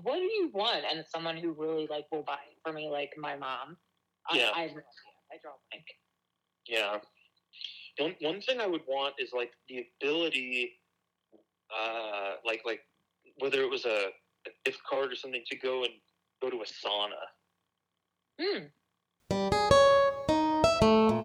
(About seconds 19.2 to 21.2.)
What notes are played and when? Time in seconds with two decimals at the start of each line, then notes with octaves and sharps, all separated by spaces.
19.31 G3
19.52 G#4
19.71 C#5
20.29 D#4
20.64 E5
20.82 A3
21.09 A#2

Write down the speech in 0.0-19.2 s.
"What do you want?" and it's someone who really like will buy it for me, like my mom, Yeah. I, I, have no idea. I draw blank. Yeah. One one thing I would want is like the ability, uh, like like whether it was a, a gift card or something to go and go to a sauna. Hmm.